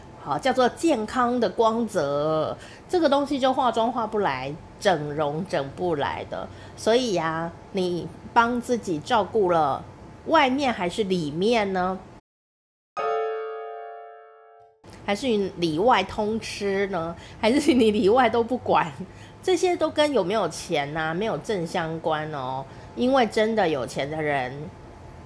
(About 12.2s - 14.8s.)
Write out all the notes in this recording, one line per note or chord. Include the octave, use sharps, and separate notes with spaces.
A4 C#5 D5 F5 G5 D#6